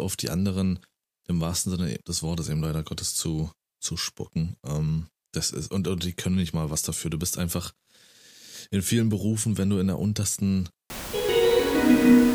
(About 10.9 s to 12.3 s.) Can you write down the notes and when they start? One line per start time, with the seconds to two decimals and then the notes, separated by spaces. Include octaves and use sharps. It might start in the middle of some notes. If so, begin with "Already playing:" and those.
11.13 G#4 B4
11.29 F#4 A#4
11.44 G#4 B4
11.59 C#4
11.75 B3 D#4
11.89 B3 D#4
12.05 B3 D#4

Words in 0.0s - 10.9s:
auf die anderen im wahrsten Sinne des Wortes eben leider Gottes zu, zu spucken. Ähm, das ist, und, und die können nicht mal was dafür. Du bist einfach in vielen Berufen, wenn du in der untersten,